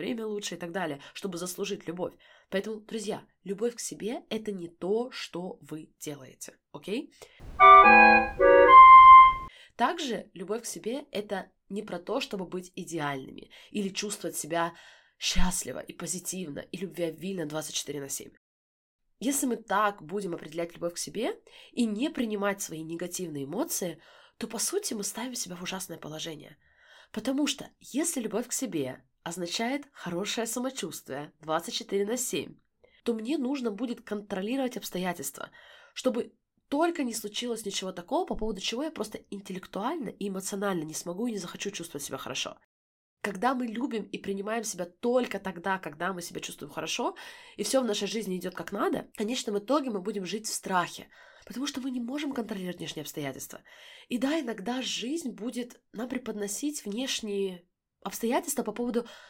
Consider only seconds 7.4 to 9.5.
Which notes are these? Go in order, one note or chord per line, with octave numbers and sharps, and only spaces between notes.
G4 E5 F#5 B5 D6
A3 E4 B4 C5 G5 G#5
D#4 F#4 G4 B4 C#5
C6